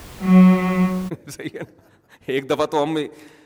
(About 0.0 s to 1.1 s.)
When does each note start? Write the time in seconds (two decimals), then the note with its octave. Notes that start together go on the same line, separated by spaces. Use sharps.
0.23 F#3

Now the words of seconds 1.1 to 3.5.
صحیح ہے نا ایک دفعہ تو ہم